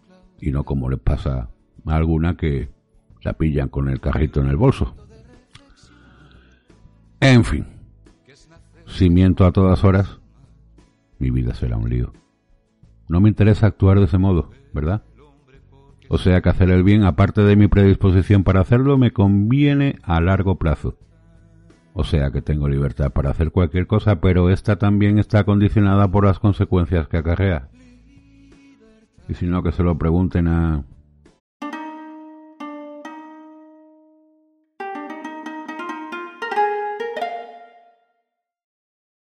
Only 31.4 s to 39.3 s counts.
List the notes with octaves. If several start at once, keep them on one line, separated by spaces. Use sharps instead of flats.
D4
D#4
D4
D#4
G4
D4
D#4
D#4
D#4
D#4
F4
D#4
F4
A#4
G4
G#4
A#4
D#5
F5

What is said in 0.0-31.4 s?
y no como les pasa a alguna que la pillan con el carrito en el bolso. En fin, si miento a todas horas, mi vida será un lío. No me interesa actuar de ese modo, ¿verdad? O sea que hacer el bien, aparte de mi predisposición para hacerlo, me conviene a largo plazo. O sea que tengo libertad para hacer cualquier cosa, pero esta también está condicionada por las consecuencias que acarrea. Y si no, que se lo pregunten a